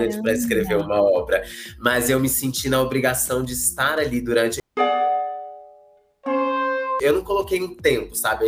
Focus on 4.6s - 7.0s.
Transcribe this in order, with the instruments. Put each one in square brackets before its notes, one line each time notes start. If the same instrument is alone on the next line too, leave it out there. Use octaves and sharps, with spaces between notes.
[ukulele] G#4 D5 F#5
[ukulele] C#4 [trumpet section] C5